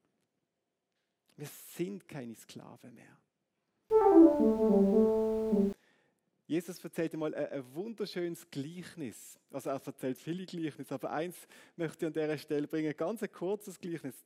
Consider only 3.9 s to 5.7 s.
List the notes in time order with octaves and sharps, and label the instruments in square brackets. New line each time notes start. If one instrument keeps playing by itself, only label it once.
[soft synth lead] A4
G4
E4
D4
A3
A3
G3
G3
A3
G3